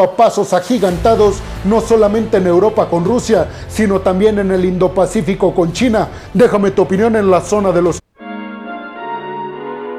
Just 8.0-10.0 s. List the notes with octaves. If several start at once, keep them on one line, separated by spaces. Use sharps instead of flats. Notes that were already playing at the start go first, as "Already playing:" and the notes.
G#3 A#3 D#4 C#5 F5
C4 D4 F4 F5
D3 G#3 A3 F#4 G#4 A#5
B3 D4 F4 G#4